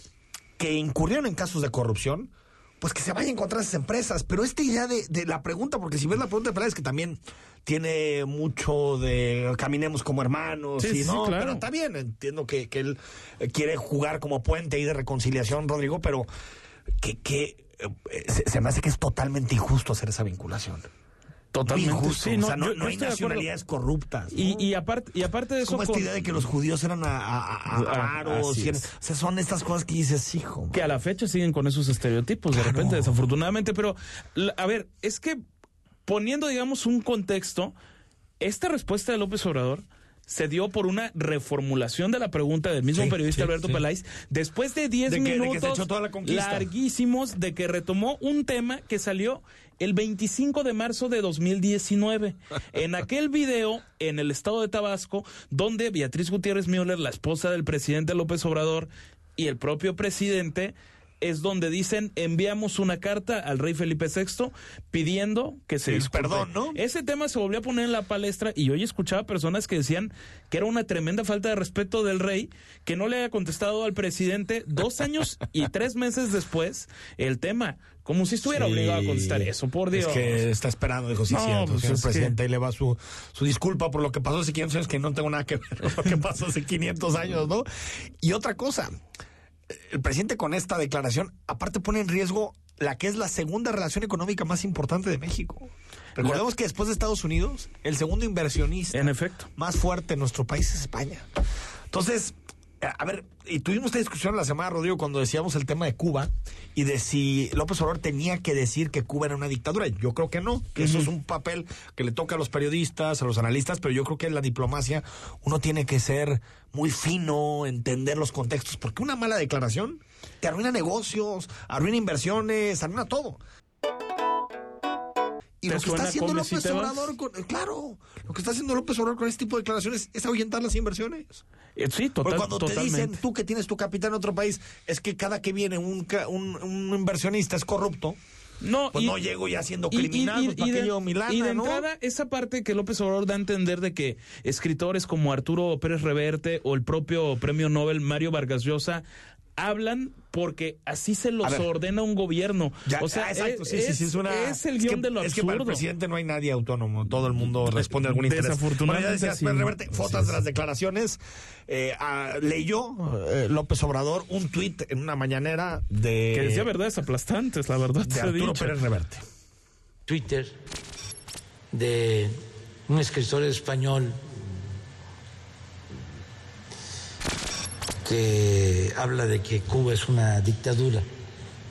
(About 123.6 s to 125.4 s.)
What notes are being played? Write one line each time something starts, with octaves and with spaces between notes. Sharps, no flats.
E3 B3 A4 D5
A4
F#4
D3 B3 E4 A4
B2 A3
E3 B3 D4 F#4
D3 A3 F#4 B4